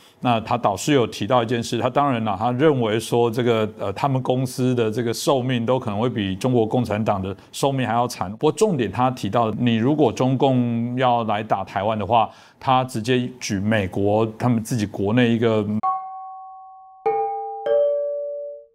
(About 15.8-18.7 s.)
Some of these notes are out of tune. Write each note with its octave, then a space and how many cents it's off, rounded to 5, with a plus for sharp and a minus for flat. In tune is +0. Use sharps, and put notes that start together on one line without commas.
F#5 +45 C#6 +0
A4 +0 G5 +35
A#4 -30 D5 -30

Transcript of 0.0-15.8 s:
那他导师有提到一件事，他当然了，他认为说这个呃，他们公司的这个寿命都可能会比中国共产党的寿命还要长。不过重点他提到，你如果中共要来打台湾的话，他直接举美国他们自己国内一个